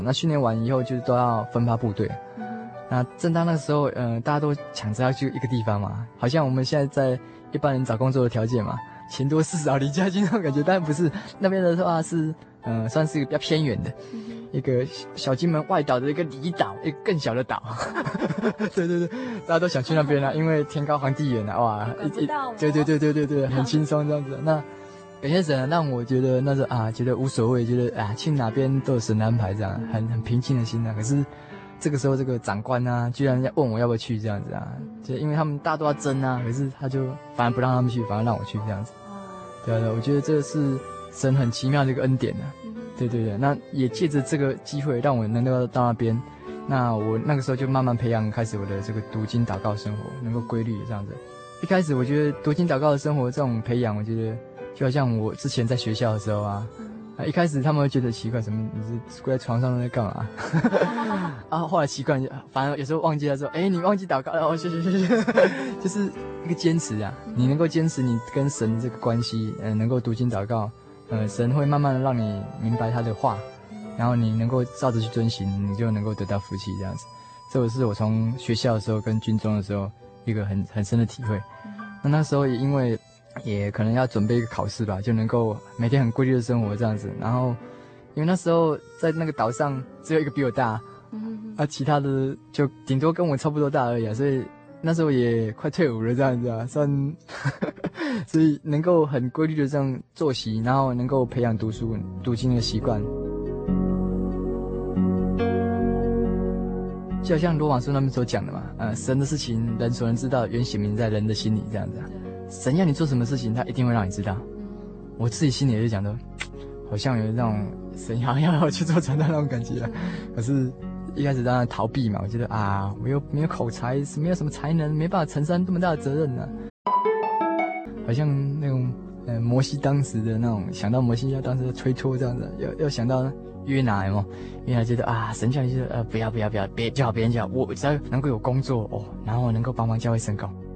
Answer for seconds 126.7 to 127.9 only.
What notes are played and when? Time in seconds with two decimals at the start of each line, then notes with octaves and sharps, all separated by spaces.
126.86 B5
127.05 A4
127.23 A5
127.41 E4
127.59 F#5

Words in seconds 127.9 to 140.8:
好像那种，呃，摩西当时的那种，想到摩西要当时的推脱这样子，又又想到约拿嘛，约拿觉得啊，神像就是呃不要不要不要，别叫别人叫我，只要能够有工作哦，然后能够帮忙教会升高。